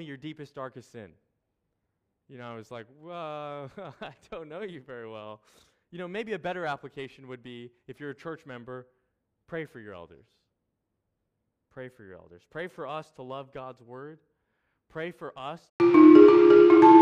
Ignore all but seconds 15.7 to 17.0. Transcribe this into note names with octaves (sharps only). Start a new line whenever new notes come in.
F4
D#4
G#4
F4
G#4
E4
A5